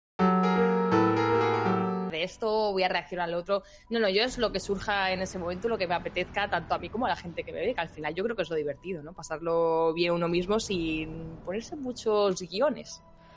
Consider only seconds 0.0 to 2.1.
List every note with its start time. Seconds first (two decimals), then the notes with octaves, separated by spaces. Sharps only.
0.19 F#3 G4 A4
0.43 G#4 A#4
0.55 A#3
0.92 A2 A4 B4
1.17 G#4 A#4
1.29 A#3
1.35 G4
1.41 F#4 G#4
1.54 A#4
1.65 F#3 G4 A4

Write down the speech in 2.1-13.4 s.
de esto, o voy a reaccionar al otro. No, no, yo es lo que surja en ese momento, lo que me apetezca, tanto a mí como a la gente que me ve, que al final yo creo que es lo divertido, ¿no? Pasarlo bien uno mismo sin ponerse muchos guiones.